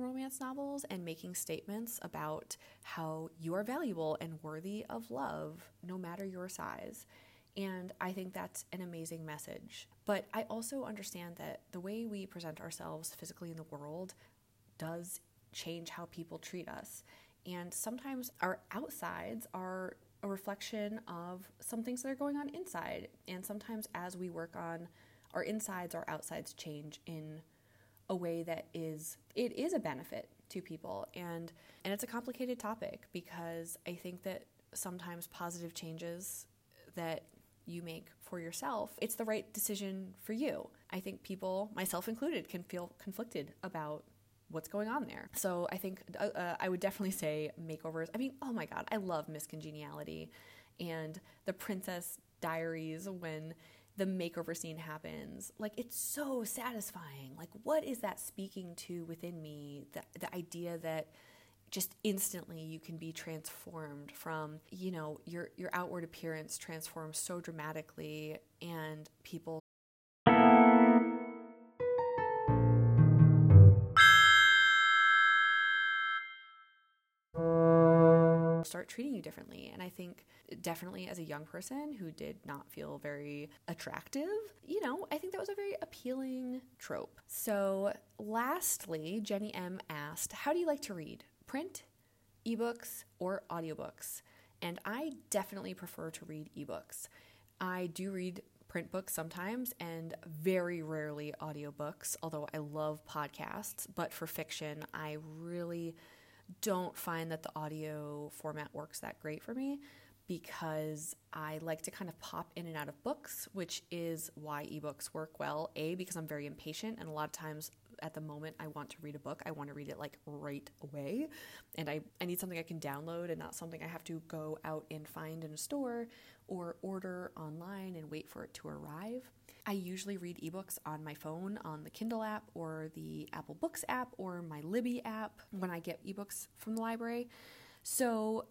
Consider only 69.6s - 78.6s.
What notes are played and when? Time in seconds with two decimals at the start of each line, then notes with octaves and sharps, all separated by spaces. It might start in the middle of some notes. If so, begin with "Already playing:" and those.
70.27 A#3 B3 E4 A4
71.80 B4
71.98 A#5
72.18 A4
72.48 A#1
72.97 D#3
73.19 D#3
73.50 G2
73.97 E6 G6 G#6 C7 G7
77.39 E3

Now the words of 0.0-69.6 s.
romance novels and making statements about how you are valuable and worthy of love no matter your size. And I think that's an amazing message. But I also understand that the way we present ourselves physically in the world does change how people treat us. And sometimes our outsides are a reflection of some things that are going on inside. And sometimes as we work on our insides, our outsides change in a way that is it is a benefit to people and and it's a complicated topic because I think that sometimes positive changes that you make for yourself, it's the right decision for you. I think people, myself included, can feel conflicted about what's going on there. So I think uh, uh, I would definitely say makeovers. I mean, oh my God, I love Miss Congeniality and the Princess Diaries when the makeover scene happens. Like it's so satisfying. Like what is that speaking to within me? The the idea that just instantly you can be transformed from you know your your outward appearance transforms so dramatically and people